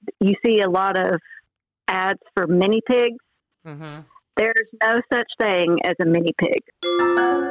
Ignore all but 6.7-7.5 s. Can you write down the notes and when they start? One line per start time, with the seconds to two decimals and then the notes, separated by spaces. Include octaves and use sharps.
6.83 F4 C5 D6
6.99 A#5 E6 A6
7.17 F#5 F#6 G#6
7.31 C#4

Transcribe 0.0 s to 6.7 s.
you see a lot of ads for mini pigs. mm-hmm. There's no such thing as a mini pig.